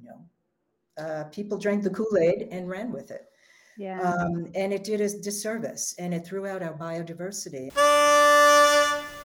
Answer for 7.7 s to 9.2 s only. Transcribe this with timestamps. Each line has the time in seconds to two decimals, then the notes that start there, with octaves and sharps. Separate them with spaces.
7.78 D4 D5